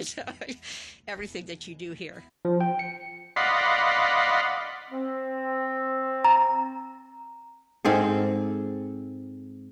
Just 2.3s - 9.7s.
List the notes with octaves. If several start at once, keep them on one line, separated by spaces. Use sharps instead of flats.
F3
G5
C#7
D5 D#5 F5 F#5 B5 C6
C4
A#5
G#2 C4 G#4 A4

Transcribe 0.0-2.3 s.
into everything that you do here.